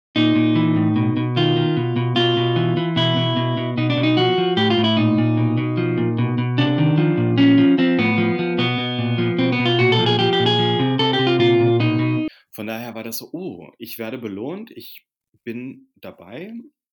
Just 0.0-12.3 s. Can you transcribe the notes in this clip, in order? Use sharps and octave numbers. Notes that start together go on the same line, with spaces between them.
A#2 D#4
A#2
E3
A2
B2
B2
D#3 F4
D#3
B2
B2
B2 F4
B2
E3
E3
B2 E4
B2
B2
B2
B2 D#4
D4
B2
D#4
F3 F#4
F3
A2 G4
F4
A2
E4
A#2 D#4
A#2
B2
B2
F3
A#2
B2
B2
C3 D4
D#3
F3
A#2
F3 C#4
F3
F3 C4
A2 B3
F3
F3
B2 B3
B2
A#2
F3
B2 C4
B3
B2
F4
A#2 F#4
A4
F3
G#4
F3 G4
G4
A#2
G#4
F3
C3
C3 A4
G4
C3
F4
A#2 F4
A#2
B2 D#4
B2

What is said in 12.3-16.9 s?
Von daher war das so, oh, ich werde belohnt, ich bin dabei,